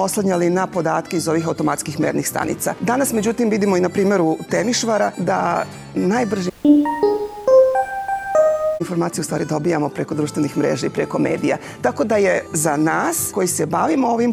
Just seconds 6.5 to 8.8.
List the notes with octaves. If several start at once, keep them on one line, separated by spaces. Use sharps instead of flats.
D4
A#5
G#4
C5
G5
G5
D#5